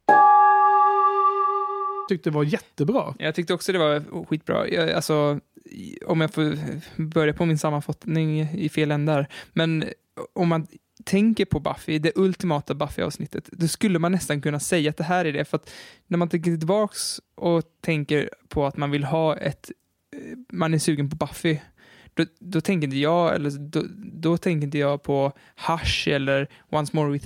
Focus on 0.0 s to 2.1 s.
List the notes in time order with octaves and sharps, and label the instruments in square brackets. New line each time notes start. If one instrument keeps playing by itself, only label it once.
[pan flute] G4 [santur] G#5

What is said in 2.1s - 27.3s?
tyckte det var jättebra. Jag tyckte också det var skitbra. Jag, alltså, om jag får börja på min sammanfattning i fel ändar. Men om man tänker på Buffy, det ultimata Buffy-avsnittet, då skulle man nästan kunna säga att det här är det. För att när man tänker tillbaks och tänker på att man vill ha ett, eh, man är sugen på Buffy, då, då tänker inte jag, eller då, då tänker inte jag på Hush eller Once More With